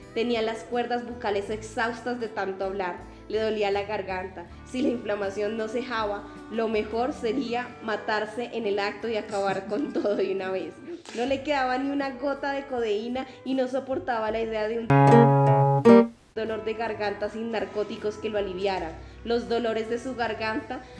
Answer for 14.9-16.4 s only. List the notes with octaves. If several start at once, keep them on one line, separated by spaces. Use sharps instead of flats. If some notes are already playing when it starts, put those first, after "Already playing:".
Already playing: C#3 C#4
G3
A#3
C3
G3 A#3